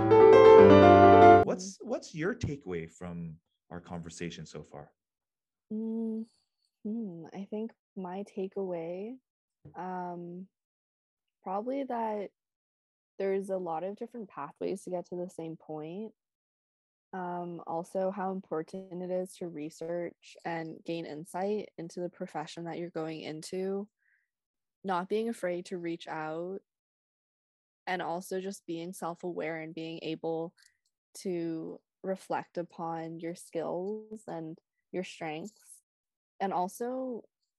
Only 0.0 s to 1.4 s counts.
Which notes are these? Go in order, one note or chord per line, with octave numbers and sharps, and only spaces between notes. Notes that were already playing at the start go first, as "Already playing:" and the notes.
Already playing: A2 G3
A4
G4
C5
A4
G2 G3
D4
F4
F4
G4
A4
F4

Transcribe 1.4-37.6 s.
what's what's your takeaway from our conversation so far? Mm-hmm. I think my takeaway um, probably that there's a lot of different pathways to get to the same point. Um, also, how important it is to research and gain insight into the profession that you're going into, not being afraid to reach out, and also just being self aware and being able to reflect upon your skills and your strengths. And also